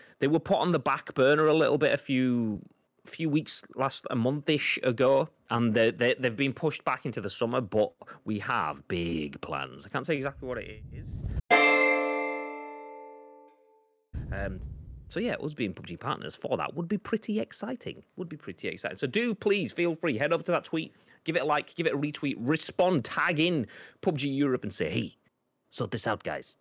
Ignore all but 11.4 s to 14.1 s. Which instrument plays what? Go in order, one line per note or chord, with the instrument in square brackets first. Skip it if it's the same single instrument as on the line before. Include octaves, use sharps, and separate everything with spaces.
[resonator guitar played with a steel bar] D4 A4 C5 D#5 F5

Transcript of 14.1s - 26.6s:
um, so yeah, us being PUBG partners for that would be pretty exciting. Would be pretty exciting. So do please feel free head over to that tweet, give it a like, give it a retweet, respond, tag in PUBG Europe, and say, hey, sort this out, guys.